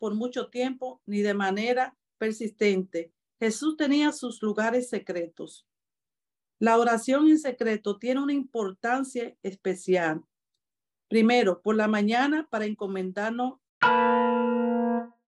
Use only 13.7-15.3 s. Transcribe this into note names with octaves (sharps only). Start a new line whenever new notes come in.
A#3 B4 A5 B5 F6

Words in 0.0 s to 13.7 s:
por mucho tiempo ni de manera persistente. Jesús tenía sus lugares secretos. La oración en secreto tiene una importancia especial. Primero, por la mañana para encomendarnos